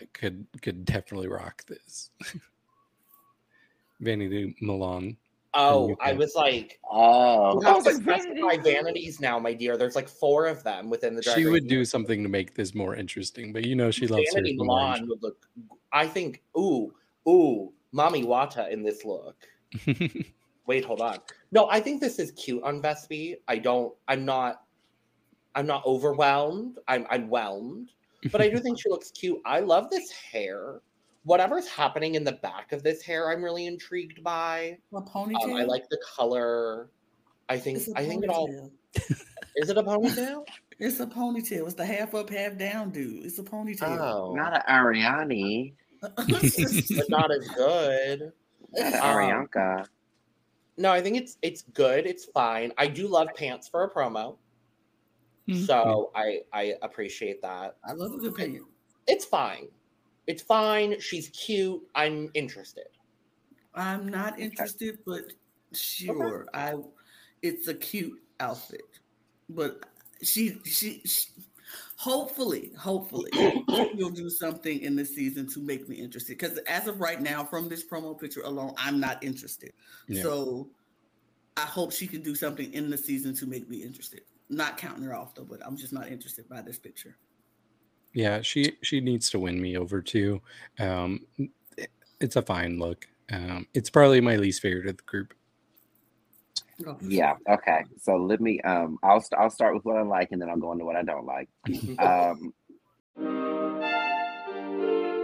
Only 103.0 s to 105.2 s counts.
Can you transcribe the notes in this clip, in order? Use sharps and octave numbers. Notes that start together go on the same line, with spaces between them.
D#3 G3 C4 D#4
F5 A5
G3 D4 G4 A#4
F4 A4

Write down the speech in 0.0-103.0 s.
could could definitely rock this. Vanity Milan. Oh, oh, I was like, Oh, you have to specify vanities now, my dear. There's like four of them within the. Drag She Race would do universe. something to make this more interesting, but you know she loves her Vanity some Milan would look. I think. Ooh, ooh, Mami Watta in this look. Wait, hold on. No, I think this is cute on Vespi. I don't. I'm not. I'm not overwhelmed. I'm. I'm whelmed, but I do think she looks cute. I love this hair. Whatever's happening in the back of this hair, I'm really intrigued by. A ponytail. Um, I like the color. I think. It's a I think it all. Is it a ponytail? It's a ponytail. It's the half up, half down dude. It's a ponytail. Oh, Not an Ariani. but not as good. Not Um, Arianka. No, I think it's it's good. It's fine. I do love pants for a promo, Mhm. so I I appreciate that. I love a good pant. It's fine. It's fine. She's cute. I'm interested. I'm not interested, but sure. I it's a cute outfit. But she she, she hopefully, hopefully you'll do something in this season to make me interested. Because as of right now, from this promo picture alone, I'm not interested. Yeah. So I hope she can do something in the season to make me interested. Not counting her off though, but I'm just not interested by this picture. Yeah, she she needs to win me over too. Um, it's a fine look. Um, it's probably my least favorite of the group. Oh, Yeah. Okay. So let me. Um. I'll. st- I'll start with what I like, and then I'll go into what I don't like. Um.